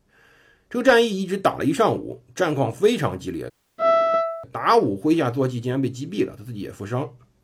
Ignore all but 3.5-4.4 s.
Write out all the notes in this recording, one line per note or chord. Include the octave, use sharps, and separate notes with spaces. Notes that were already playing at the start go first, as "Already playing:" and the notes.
E5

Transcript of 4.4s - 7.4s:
达武麾下坐骑竟然被击毙了，他自己也负伤。